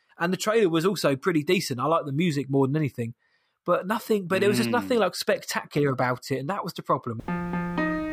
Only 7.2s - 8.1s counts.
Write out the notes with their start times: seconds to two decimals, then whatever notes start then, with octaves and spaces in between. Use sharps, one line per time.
7.28 F3
7.53 F3
7.78 D#4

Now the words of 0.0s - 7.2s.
and the trailer was also pretty decent. I like the music more than anything, but nothing. But there was just hmm. nothing like spectacular about it, and that was the problem.